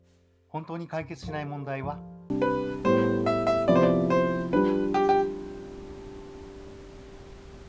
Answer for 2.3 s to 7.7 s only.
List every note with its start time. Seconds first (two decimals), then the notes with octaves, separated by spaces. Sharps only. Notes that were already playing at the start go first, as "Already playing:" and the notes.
Already playing: C3 G3 D4 G4
2.42 B4
2.84 A2 G3 B3 C5
3.26 E5
3.47 E5
3.68 C3 F3 B3 E4 G4 D5
3.76 C5
3.83 D5
4.10 C5
4.53 G3 D4 F4 B4
4.94 G4
5.09 G4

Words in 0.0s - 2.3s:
本当に解決しない問題は